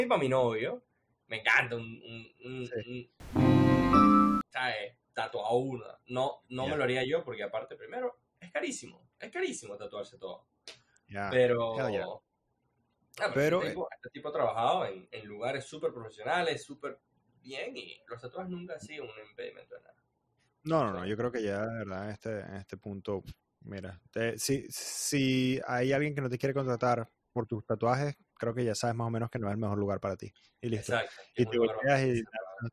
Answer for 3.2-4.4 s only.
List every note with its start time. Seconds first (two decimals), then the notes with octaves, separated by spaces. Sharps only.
3.35 G1 C3 F3 C4 D#4
3.93 G#3 D4 D6 E6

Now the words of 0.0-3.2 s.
para mi novio. Me encanta un, un, un- Sí. un,